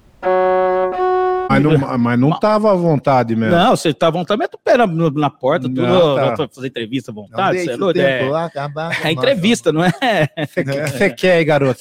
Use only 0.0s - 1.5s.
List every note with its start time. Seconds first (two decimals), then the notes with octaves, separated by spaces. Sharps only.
0.23 F#3
0.94 F#4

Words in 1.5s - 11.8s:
Mas dormir. não, mas não tava à vontade mesmo. Não, você tá à vontade, mete o pé na, na porta, tudo, Não, tá. fazer entrevista à Não vontade. deixa Você é o doido? É, acabar. é entrevista, não é Você quer, você quer, garoto?